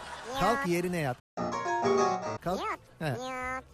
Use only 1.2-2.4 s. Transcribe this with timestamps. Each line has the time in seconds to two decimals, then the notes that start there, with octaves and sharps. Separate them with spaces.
1.38 A#1 F2
1.52 A#4 C#5 C6
1.65 F4 G#5 A#5
1.82 A#1 G2 G#3 G5 C#6
1.97 F#3 G3 C#4 F#4 C5 D#5
2.22 A2 D#3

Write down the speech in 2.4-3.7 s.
Kalk. Yat. He. Yat.